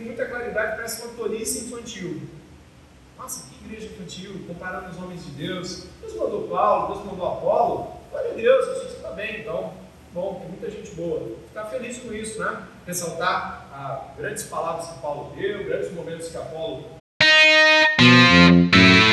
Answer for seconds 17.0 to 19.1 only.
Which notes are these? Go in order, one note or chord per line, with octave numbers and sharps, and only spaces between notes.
D#4
B2 F3
F2
F#2 A3 E4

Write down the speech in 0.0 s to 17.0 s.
com muita claridade, parece uma tolice infantil. Nossa, que igreja infantil, comparando os homens de Deus. Deus mandou Paulo, Deus mandou Apolo. Glória a Deus, a gente está bem, então bom, tem muita gente boa. Ficar feliz com isso, né? Ressaltar ah, grandes palavras que Paulo deu, grandes momentos que Apolo